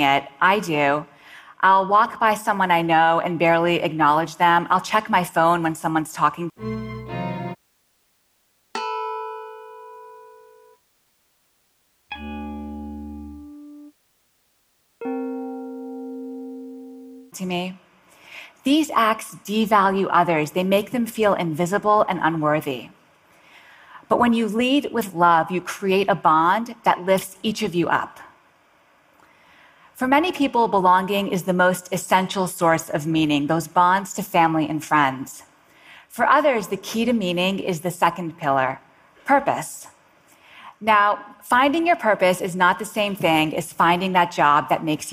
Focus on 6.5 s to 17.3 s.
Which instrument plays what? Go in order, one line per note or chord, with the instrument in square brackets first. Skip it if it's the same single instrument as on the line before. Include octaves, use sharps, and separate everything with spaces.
[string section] B1 A3 C6
C3 E3 F#3 D#4 F4
[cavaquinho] A4 B4
[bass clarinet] D2 [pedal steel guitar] D4 G#5
[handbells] C4 A#4